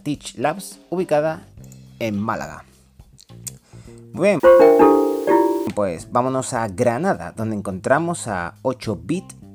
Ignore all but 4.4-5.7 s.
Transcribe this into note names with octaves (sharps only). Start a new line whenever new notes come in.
F4 C5 C6 C#6
D4 A#4 E5 G5
D4 E4 G4 A4
E4 F4 G4 D5